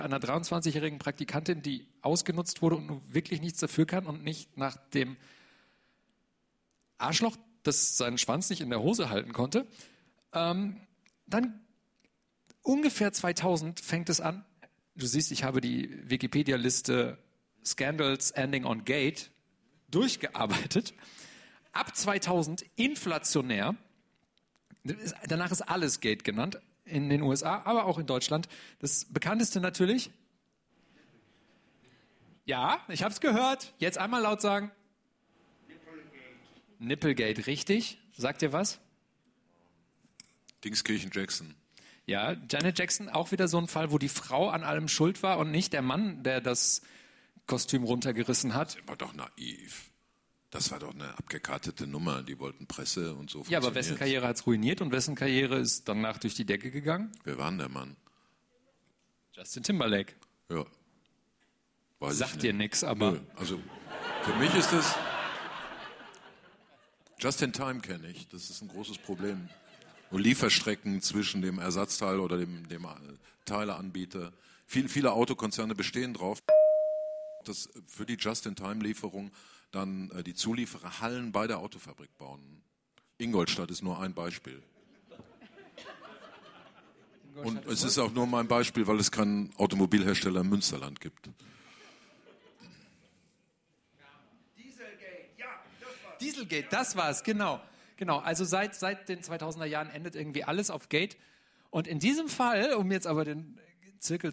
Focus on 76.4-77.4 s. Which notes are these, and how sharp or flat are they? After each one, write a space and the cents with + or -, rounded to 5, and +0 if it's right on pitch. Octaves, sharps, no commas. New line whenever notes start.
D#5 -10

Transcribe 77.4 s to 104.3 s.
dass für die Just-in-Time-Lieferung dann äh, die Zulieferer Hallen bei der Autofabrik bauen. Ingolstadt ist nur ein Beispiel. Und es ist auch nur mein Beispiel, weil es keinen Automobilhersteller im Münsterland gibt. Dieselgate, das war's, genau. Genau, also seit, seit den 2000er Jahren endet irgendwie alles auf Gate. Und in diesem Fall, um jetzt aber den Zirkel